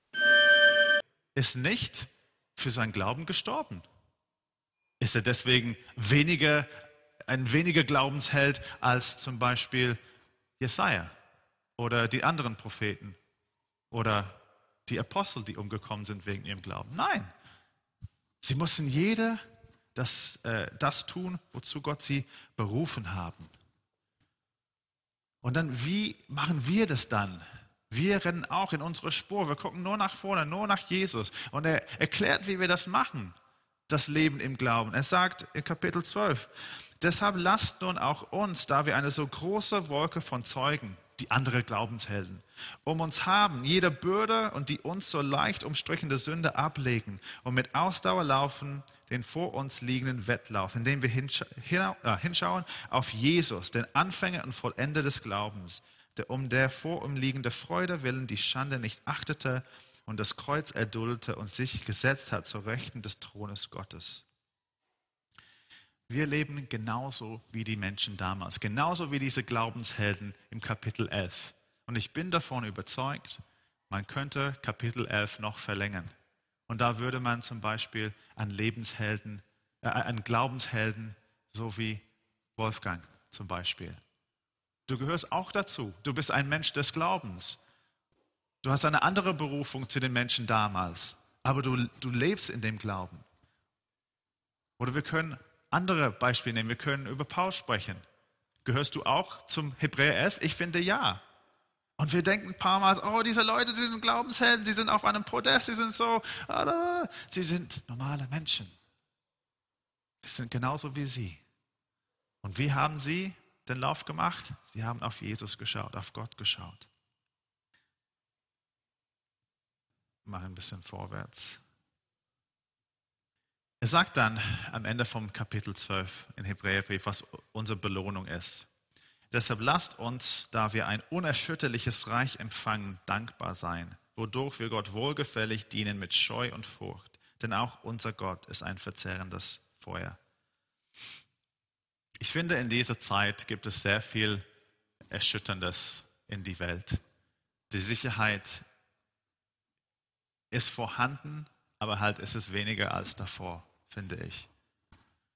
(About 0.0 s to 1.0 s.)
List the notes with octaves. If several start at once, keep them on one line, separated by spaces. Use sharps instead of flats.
D5 G6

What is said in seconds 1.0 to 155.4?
ist nicht für seinen Glauben gestorben. Ist er deswegen weniger, ein weniger Glaubensheld als zum Beispiel Jesaja oder die anderen Propheten oder die Apostel, die umgekommen sind wegen ihrem Glauben? Nein. Sie mussten jeder das, äh, das tun, wozu Gott sie berufen haben. Und dann, wie machen wir das dann? Wir rennen auch in unsere Spur. Wir gucken nur nach vorne, nur nach Jesus. Und er erklärt, wie wir das machen, das Leben im Glauben. Er sagt in Kapitel 12, deshalb lasst nun auch uns, da wir eine so große Wolke von Zeugen, die andere Glaubenshelden, um uns haben, jede Bürde und die uns so leicht umstrichende Sünde ablegen und mit Ausdauer laufen den vor uns liegenden Wettlauf, indem wir äh, hinschauen auf Jesus, den Anfänger und Vollender des Glaubens, der um der vor ihm liegende Freude willen die Schande nicht achtete und das Kreuz erduldete und sich gesetzt hat zur Rechten des Thrones Gottes. Wir leben genauso wie die Menschen damals, genauso wie diese Glaubenshelden im Kapitel 11. Und ich bin davon überzeugt, man könnte Kapitel 11 noch verlängern. Und da würde man zum Beispiel an Lebenshelden, äh, an Glaubenshelden, so wie Wolfgang zum Beispiel. Du gehörst auch dazu. Du bist ein Mensch des Glaubens. Du hast eine andere Berufung zu den Menschen damals, aber du, du lebst in dem Glauben. Oder wir können andere Beispiele nehmen. Wir können über Paul sprechen. Gehörst du auch zum Hebräer 11? Ich finde ja. Und wir denken ein paar Mal, oh, diese Leute, sie sind Glaubenshelden, sie sind auf einem Podest, sie sind so, sie sind normale Menschen. Sie sind genauso wie sie. Und wie haben sie den Lauf gemacht? Sie haben auf Jesus geschaut, auf Gott geschaut. Mach ein bisschen vorwärts. Er sagt dann am Ende vom Kapitel 12 in Hebräerbrief, was unsere Belohnung ist. Deshalb lasst uns, da wir ein unerschütterliches Reich empfangen, dankbar sein, wodurch wir Gott wohlgefällig dienen mit Scheu und Furcht. Denn auch unser Gott ist ein verzehrendes Feuer. Ich finde, in dieser Zeit gibt es sehr viel Erschütterndes in die Welt. Die Sicherheit ist vorhanden, aber halt ist es weniger als davor, finde ich.